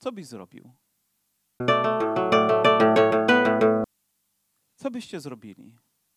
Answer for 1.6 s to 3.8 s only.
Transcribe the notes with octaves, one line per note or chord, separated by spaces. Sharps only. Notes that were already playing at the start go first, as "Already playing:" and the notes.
Already playing: B2
A3 D5
A3
A2
F#3
A2 D5
A3
A3 D5
A2
A2 C#5
A2
B3 B4
A2
A2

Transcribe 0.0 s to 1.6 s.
Co byś zrobił?